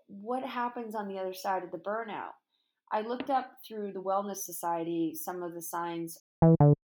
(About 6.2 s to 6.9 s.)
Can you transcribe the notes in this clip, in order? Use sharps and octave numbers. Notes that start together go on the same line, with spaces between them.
E3
D3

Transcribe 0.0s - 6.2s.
what happens on the other side of the burnout? I looked up through the Wellness Society some of the signs